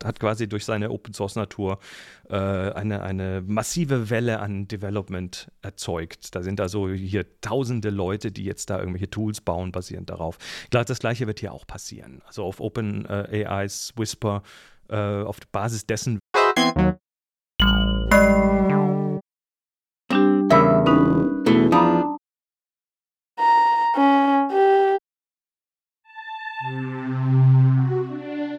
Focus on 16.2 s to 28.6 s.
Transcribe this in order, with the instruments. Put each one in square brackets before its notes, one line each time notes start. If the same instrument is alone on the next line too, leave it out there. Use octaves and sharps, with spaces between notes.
[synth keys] F#4 G#4 B4 C5 D#5 E5
E3 B3 C4 C6 G#6 C7
D#2 F#3
[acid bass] A1 [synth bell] G3 F#7
[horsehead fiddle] G3 [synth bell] G#3 B5 C7 [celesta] D5 D#5
[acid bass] D3
[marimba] G3 D4 G4 [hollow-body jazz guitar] C4
[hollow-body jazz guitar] E2 C#3 [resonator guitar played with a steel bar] G3 E5 [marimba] A#4
[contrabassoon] E1 [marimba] C#4 D#4 [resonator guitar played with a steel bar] B4
[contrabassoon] E2 [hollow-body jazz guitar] B2 E3 A3
[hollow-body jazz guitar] F3 [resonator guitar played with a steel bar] D4 [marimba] A#5 B5 D#6
[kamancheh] A#5
C#4
G4
[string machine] A5
C3
F#4
D4